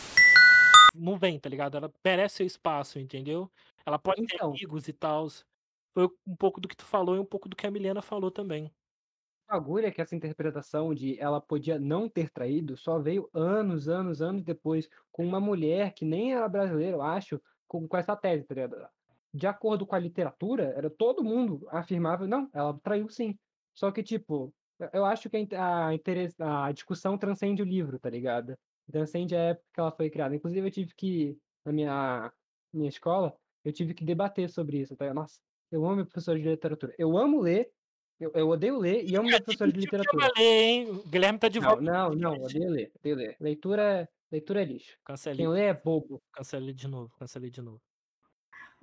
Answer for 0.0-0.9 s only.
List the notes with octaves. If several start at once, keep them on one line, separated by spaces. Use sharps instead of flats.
B6
F#6
D#6